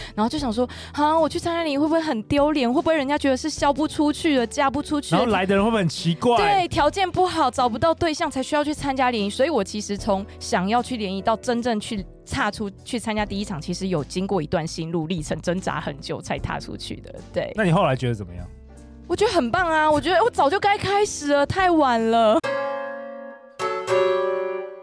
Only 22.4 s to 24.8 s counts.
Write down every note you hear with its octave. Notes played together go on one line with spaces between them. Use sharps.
A#3 C#4 C5
F#3 A4
F#3 G3 D4 C#5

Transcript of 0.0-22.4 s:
然后就想说，啊，我去参加联谊会不会很丢脸？会不会人家觉得是销不出去了、嫁不出去？然后来的人会不会很奇怪？对，条件不好，找不到对。对象才需要去参加联谊，所以我其实从想要去联谊到真正去踏出去参加第一场，其实有经过一段心路历程，挣扎很久才踏出去的。对，那你后来觉得怎么样？我觉得很棒啊！我觉得我早就该开始了，太晚了。